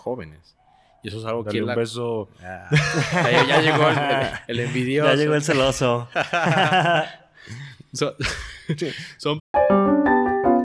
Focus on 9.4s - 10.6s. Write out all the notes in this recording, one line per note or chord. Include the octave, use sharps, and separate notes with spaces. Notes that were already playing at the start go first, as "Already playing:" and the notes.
C5 D5 G#5
G3
C#4 D4
B3 G4 A5 A6
G4
B3 C#4 F4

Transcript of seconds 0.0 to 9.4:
jóvenes. Y eso es algo que... Un beso. Ah, ya, llegó el, envidioso. Ya llegó el celoso. son